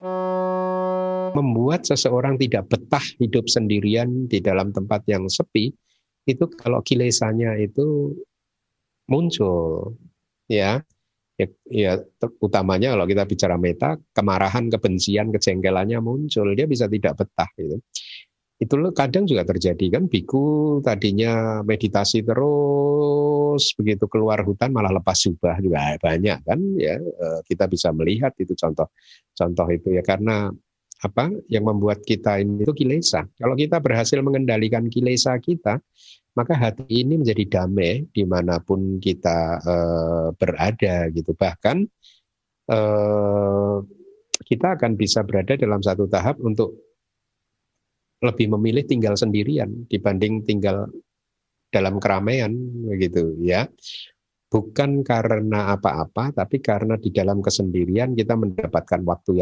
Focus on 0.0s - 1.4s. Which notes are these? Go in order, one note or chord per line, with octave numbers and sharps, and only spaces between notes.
F#3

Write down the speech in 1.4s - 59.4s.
membuat seseorang tidak betah hidup sendirian di dalam tempat yang sepi itu kalau kilesanya itu muncul, ya. Ya, ya utamanya kalau kita bicara meta, kemarahan, kebencian, kejengkelannya muncul, dia bisa tidak betah gitu itu kadang juga terjadi kan biku tadinya meditasi terus begitu keluar hutan malah lepas jubah juga. Banyak kan ya eh, kita bisa melihat itu contoh contoh itu. Ya karena apa yang membuat kita ini itu kilesa. Kalau kita berhasil mengendalikan kilesa kita maka hati ini menjadi damai di mana pun kita uh, berada gitu. Bahkan uh, kita akan bisa berada dalam satu tahap untuk lebih memilih tinggal sendirian dibanding tinggal dalam keramaian begitu ya. Bukan karena apa-apa tapi karena di dalam kesendirian kita mendapatkan waktu